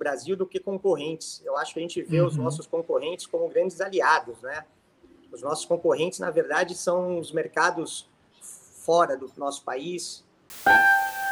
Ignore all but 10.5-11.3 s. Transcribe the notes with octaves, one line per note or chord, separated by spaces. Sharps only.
G5 A5